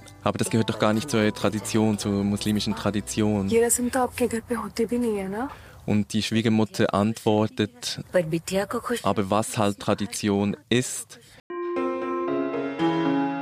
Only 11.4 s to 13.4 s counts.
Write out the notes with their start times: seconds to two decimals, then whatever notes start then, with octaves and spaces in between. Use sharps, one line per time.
11.50 F4
11.76 C4 A#4
12.02 C4 F4
12.28 C#3 E5
12.53 C#3 A#4
12.79 E3 E4
13.05 C#3 C#4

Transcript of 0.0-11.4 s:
aber das gehört doch gar nicht zur Tradition, zur muslimischen Tradition. Und die Schwiegermutter antwortet, aber was halt Tradition ist,